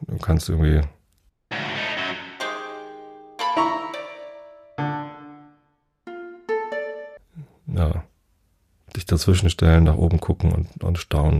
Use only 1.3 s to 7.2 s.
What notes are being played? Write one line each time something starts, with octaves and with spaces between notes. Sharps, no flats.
D2 G#2
A3 D#4
F#2 F#3
D#3 G#3 G4
A#3 A4 B5
E4 A#5 C#6
D5
D3
F4
A4
D5